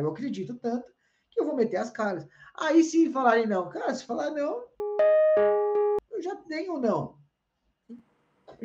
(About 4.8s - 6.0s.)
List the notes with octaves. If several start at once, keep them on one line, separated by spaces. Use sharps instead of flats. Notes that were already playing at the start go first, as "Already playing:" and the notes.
Already playing: G#4
D#5
G#4
G#4